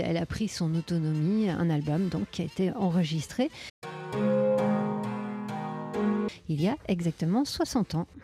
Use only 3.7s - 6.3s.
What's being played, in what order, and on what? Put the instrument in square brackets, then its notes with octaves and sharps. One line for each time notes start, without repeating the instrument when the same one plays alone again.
[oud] D#3 F#3
[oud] C#3 F3 [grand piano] G#3
[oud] B2 D#3 [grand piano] G#3
[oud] B2
B2 D#3
[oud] F#3 A#3 [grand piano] G#3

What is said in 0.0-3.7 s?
Elle a pris son autonomie, un album donc qui a été enregistré